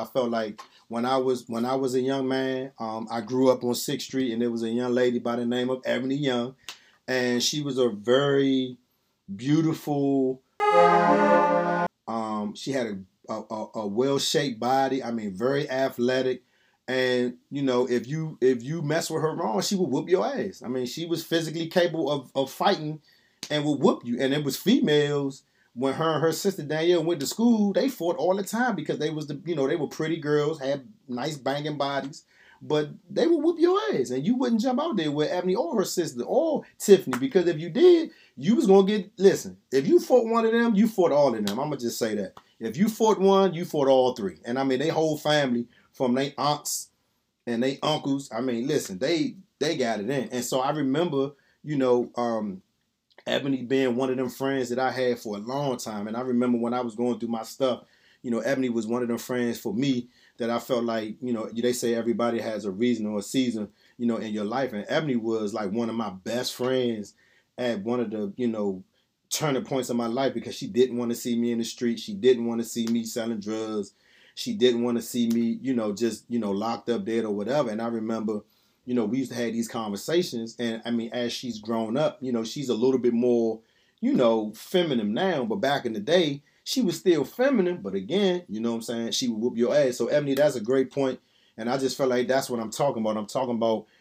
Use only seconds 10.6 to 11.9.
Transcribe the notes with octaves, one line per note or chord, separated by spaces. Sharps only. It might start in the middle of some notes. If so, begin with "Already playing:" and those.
Already playing: G#4
F3
G#3
D4
F3
F3
G#3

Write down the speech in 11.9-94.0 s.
Um, she had a, a, a well shaped body. I mean, very athletic. And you know, if you if you mess with her wrong, she would whoop your ass. I mean, she was physically capable of, of fighting and would whoop you. And it was females when her and her sister Danielle went to school, they fought all the time because they was the you know, they were pretty girls, had nice banging bodies, but they would whoop your ass. And you wouldn't jump out there with Ebony or her sister or Tiffany, because if you did, you was gonna get listen, if you fought one of them, you fought all of them. I'm gonna just say that. If you fought one, you fought all three. And I mean they whole family from their aunts and they uncles. I mean, listen, they they got it in. And so I remember, you know, um, Ebony being one of them friends that I had for a long time. And I remember when I was going through my stuff, you know, Ebony was one of them friends for me that I felt like, you know, they say everybody has a reason or a season, you know, in your life. And Ebony was like one of my best friends at one of the, you know, turning points of my life because she didn't want to see me in the street. She didn't want to see me selling drugs she didn't want to see me, you know, just, you know, locked up dead or whatever. And I remember, you know, we used to have these conversations. And I mean, as she's grown up, you know, she's a little bit more, you know, feminine now. But back in the day, she was still feminine. But again, you know what I'm saying? She would whoop your ass. So, Ebony, that's a great point. And I just felt like that's what I'm talking about. I'm talking about,